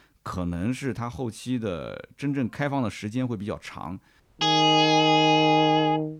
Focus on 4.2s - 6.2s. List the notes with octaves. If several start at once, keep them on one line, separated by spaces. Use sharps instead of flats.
D#3 G#4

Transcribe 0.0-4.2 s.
可能是它后期的真正开放的时间会比较长。